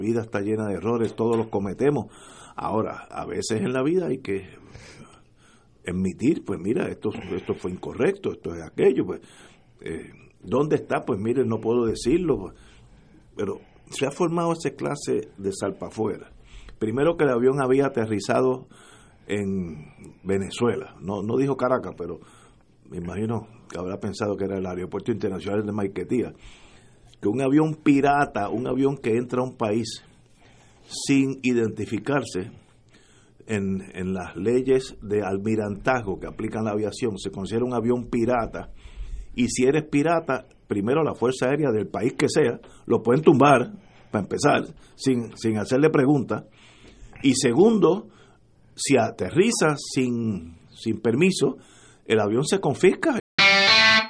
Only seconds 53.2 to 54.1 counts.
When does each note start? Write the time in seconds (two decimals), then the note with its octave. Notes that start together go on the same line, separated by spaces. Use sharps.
53.39 G3
53.67 A3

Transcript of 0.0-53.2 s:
vida está llena de errores, todos los cometemos. Ahora, a veces en la vida hay que admitir, pues mira, esto, esto fue incorrecto, esto es aquello, pues, eh, ¿dónde está? Pues mire, no puedo decirlo, pero se ha formado esa clase de salpafuera. Primero que el avión había aterrizado en Venezuela, no, no dijo Caracas, pero me imagino que habrá pensado que era el aeropuerto internacional de Maiquetía, que un avión pirata, un avión que entra a un país sin identificarse, en, en, las leyes de almirantazgo que aplican la aviación, se considera un avión pirata. Y si eres pirata, primero la Fuerza Aérea del país que sea, lo pueden tumbar, para empezar, sin, sin hacerle preguntas. Y segundo, si aterriza sin, sin permiso, el avión se confisca